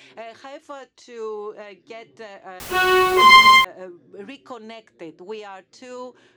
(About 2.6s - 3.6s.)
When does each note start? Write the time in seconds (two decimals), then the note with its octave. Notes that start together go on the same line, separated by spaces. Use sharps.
2.72 F#4
3.22 C6